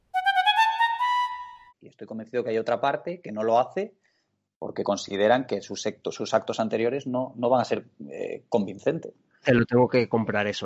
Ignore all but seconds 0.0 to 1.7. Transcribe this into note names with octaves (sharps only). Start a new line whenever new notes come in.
F#5
G5
F#5
G#5
A5
A#5
B5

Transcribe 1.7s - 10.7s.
Y estoy convencido que hay otra parte que no lo hace porque consideran que sus, sus actos anteriores no, no van a ser eh, convincentes. Te lo tengo que comprar eso.